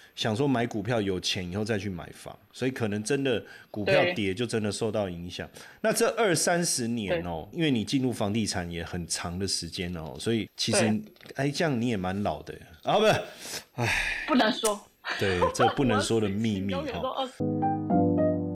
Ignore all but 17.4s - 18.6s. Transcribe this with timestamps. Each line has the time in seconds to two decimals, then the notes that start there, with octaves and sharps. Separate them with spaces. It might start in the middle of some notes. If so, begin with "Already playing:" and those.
Already playing: G#2 D#3 B3
17.62 G5
17.90 G2 F3 B3 F5
18.18 D#5